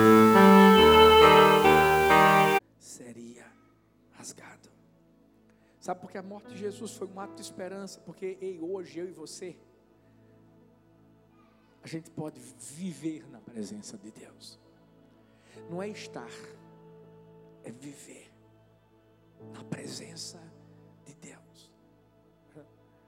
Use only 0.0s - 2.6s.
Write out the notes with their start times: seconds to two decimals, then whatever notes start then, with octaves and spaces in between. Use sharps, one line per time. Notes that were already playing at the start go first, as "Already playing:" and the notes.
Already playing: A2 A4
0.34 G3
0.77 D#2
1.21 D#3 G3
1.64 D#2 G4
2.08 D#3 G3